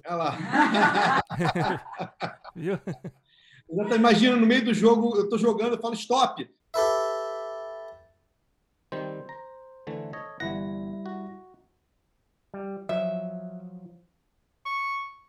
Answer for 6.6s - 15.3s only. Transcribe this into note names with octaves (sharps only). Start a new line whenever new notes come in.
G4 A4 B4 E5
D#3 G3 C4 C5
A#5
D3 E3 A3
A4 C#5 D#5
G1 E3 G3 E4 F#5 A#6
F#4
G3
F3 F#3 E5
C#6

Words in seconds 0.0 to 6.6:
Olha lá. Viu? Imagina, no meio do jogo, eu estou jogando, eu falo stop.